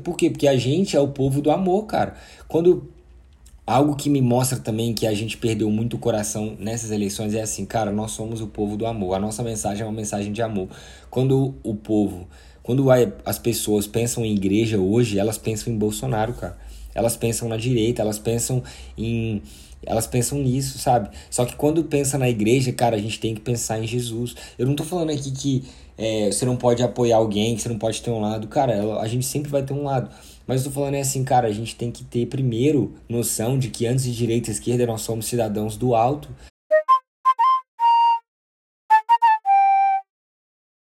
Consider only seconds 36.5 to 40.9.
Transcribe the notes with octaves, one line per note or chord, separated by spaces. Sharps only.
D#5
C6
C6
A#5
C6
A#5
A5
A#5
A#5
A5
G5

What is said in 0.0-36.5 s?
Por quê? Porque a gente é o povo do amor, cara. Quando algo que me mostra também que a gente perdeu muito o coração nessas eleições é assim, cara, nós somos o povo do amor. A nossa mensagem é uma mensagem de amor. Quando o povo, quando as pessoas pensam em igreja hoje, elas pensam em Bolsonaro, cara. Elas pensam na direita, elas pensam em elas pensam nisso, sabe? Só que quando pensa na igreja, cara, a gente tem que pensar em Jesus. Eu não tô falando aqui que é, você não pode apoiar alguém, que você não pode ter um lado. Cara, a gente sempre vai ter um lado. Mas eu tô falando é assim, cara, a gente tem que ter primeiro noção de que antes de direita e esquerda nós somos cidadãos do alto.